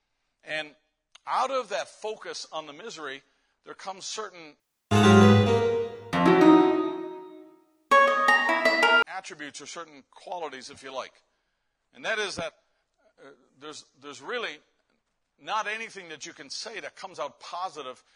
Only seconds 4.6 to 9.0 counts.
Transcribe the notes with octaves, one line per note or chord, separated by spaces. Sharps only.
G#2 F4 A4 F#5
F#3 F4 G4
B4
A#3
F2
F#3 E4 F#4
D#4
C#5
D#5
A#5
E4
E5
A#4